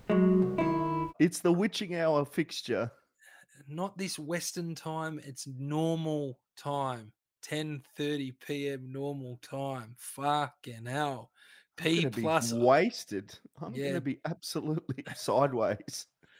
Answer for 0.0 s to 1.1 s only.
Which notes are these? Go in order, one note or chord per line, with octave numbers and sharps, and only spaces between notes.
F#3 G#3
C2
D#3 E4